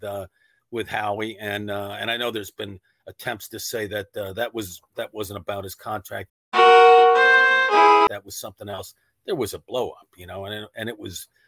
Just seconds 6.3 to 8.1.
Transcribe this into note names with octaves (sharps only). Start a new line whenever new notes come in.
F#4 A#4
C5
E4 G#4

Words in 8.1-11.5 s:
that was something else. There was a blow up, you know, and it, and it was